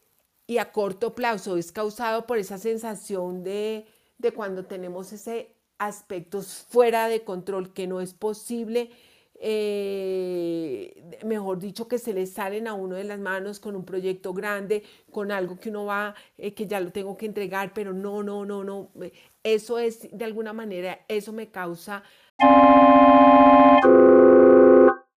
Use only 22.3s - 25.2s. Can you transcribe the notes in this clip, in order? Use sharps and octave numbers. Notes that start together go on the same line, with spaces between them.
C4 C#4 D5 F5 G#5 C6
C4 F4 F#4 G#4 B4 C5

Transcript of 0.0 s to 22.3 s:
y a corto plazo, es causado por esa sensación de, de cuando tenemos ese aspectos fuera de control que no es posible, eh, mejor dicho, que se le salen a uno de las manos con un proyecto grande, con algo que uno va, eh, que ya lo tengo que entregar, pero no, no, no, no. Eso es, de alguna manera, eso me causa